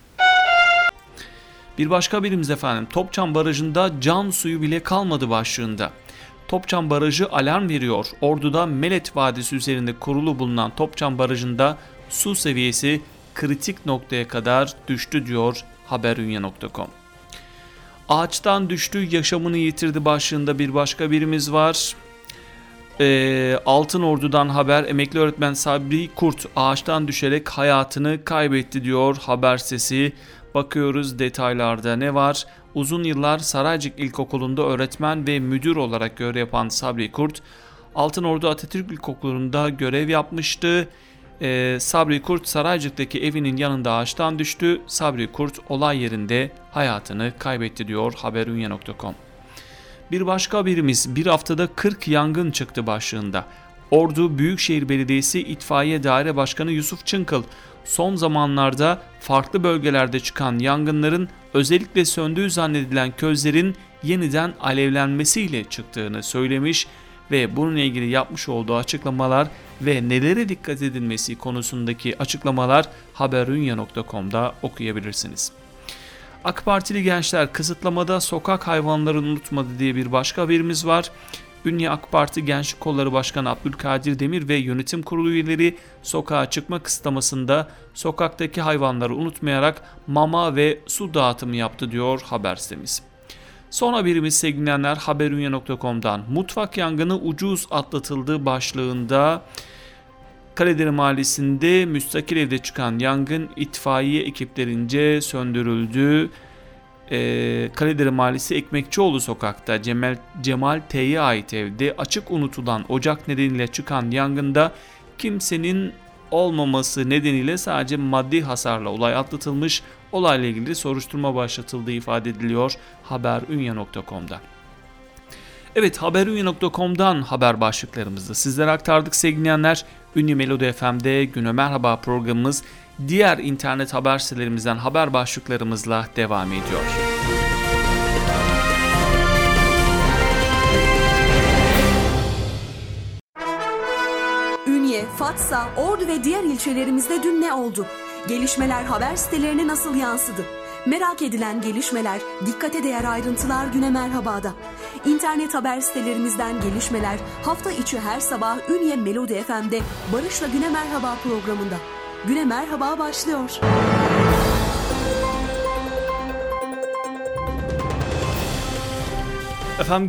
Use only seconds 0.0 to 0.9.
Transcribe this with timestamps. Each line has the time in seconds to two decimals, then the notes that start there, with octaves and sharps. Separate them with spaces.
0.20 F#5
0.47 F5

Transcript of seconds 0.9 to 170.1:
Bir başka birimiz efendim Topçam Barajı'nda can suyu bile kalmadı başlığında. Topçam Barajı alarm veriyor. Ordu'da Melet Vadisi üzerinde kurulu bulunan Topçam Barajı'nda su seviyesi kritik noktaya kadar düştü diyor haberunya.com. Ağaçtan düştü yaşamını yitirdi başlığında bir başka birimiz var. Ee, Altın Ordu'dan haber emekli öğretmen Sabri Kurt ağaçtan düşerek hayatını kaybetti diyor haber sesi. Bakıyoruz detaylarda ne var? Uzun yıllar Saraycık İlkokulu'nda öğretmen ve müdür olarak görev yapan Sabri Kurt, Altın Ordu Atatürk İlkokulu'nda görev yapmıştı. Ee, Sabri Kurt Saraycık'taki evinin yanında ağaçtan düştü. Sabri Kurt olay yerinde hayatını kaybetti diyor haberunya.com. Bir başka birimiz bir haftada 40 yangın çıktı başlığında. Ordu Büyükşehir Belediyesi İtfaiye Daire Başkanı Yusuf Çınkıl son zamanlarda farklı bölgelerde çıkan yangınların özellikle söndüğü zannedilen közlerin yeniden alevlenmesiyle çıktığını söylemiş ve bununla ilgili yapmış olduğu açıklamalar ve nelere dikkat edilmesi konusundaki açıklamalar haberunya.com'da okuyabilirsiniz. AK Partili gençler kısıtlamada sokak hayvanlarını unutmadı diye bir başka birimiz var. Ünye AK Parti Gençlik Kolları Başkanı Abdülkadir Demir ve yönetim kurulu üyeleri sokağa çıkma kısıtlamasında sokaktaki hayvanları unutmayarak mama ve su dağıtımı yaptı diyor haber sitemiz. Son haberimiz sevgilenler haberunya.com'dan mutfak yangını ucuz atlatıldı başlığında Kaledere Mahallesi'nde müstakil evde çıkan yangın itfaiye ekiplerince söndürüldü. Ee, Kaledere Mahallesi Ekmekçioğlu sokakta Cemal, Cemal T'ye ait evde açık unutulan ocak nedeniyle çıkan yangında kimsenin olmaması nedeniyle sadece maddi hasarla olay atlatılmış. Olayla ilgili soruşturma başlatıldığı ifade ediliyor haberunya.com'da. Evet haberunya.com'dan haber başlıklarımızı sizlere aktardık sevgilenler. Ünlü Melodi FM'de Güne Merhaba programımız diğer internet haber sitelerimizden haber başlıklarımızla devam ediyor. Ünye, Fatsa, Ordu ve diğer ilçelerimizde dün ne oldu? Gelişmeler haber sitelerine nasıl yansıdı? Merak edilen gelişmeler, dikkate değer ayrıntılar güne merhabada. İnternet haber sitelerimizden gelişmeler hafta içi her sabah Ünye Melodi FM'de Barış'la Güne Merhaba programında. Güne Merhaba başlıyor. Efendim